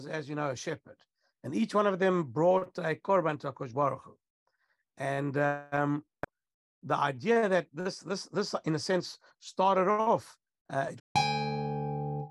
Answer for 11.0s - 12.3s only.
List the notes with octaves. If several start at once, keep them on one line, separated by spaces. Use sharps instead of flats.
D2 G5 G#5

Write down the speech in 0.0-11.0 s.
as you know, a shepherd and each one of them brought a korban to Akash Baruch Hu. And um, the idea that this, this, this, in a sense, started off. Uh, it